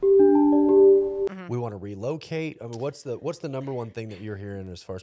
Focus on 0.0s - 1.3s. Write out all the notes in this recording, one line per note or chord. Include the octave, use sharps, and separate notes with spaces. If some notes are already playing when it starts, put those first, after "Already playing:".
G4
D4
A5
D5
G4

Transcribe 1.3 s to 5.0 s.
Mm-hmm. We want to relocate. I mean, what's the what's the number one thing that you're hearing as far as